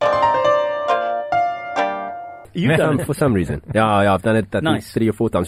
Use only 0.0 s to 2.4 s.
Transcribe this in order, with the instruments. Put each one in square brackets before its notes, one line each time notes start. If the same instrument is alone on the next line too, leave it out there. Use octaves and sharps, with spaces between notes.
[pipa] F3 G#3 C4 [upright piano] D5
[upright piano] C6
A#5
C5
D5
[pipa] A#3 F4 C5 F5
[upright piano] F5
[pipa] G3 A#3 D4 G4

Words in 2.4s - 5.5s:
You've done Um, it. for some reason. Yeah, yeah, I've done it. I think Nice. three or four times.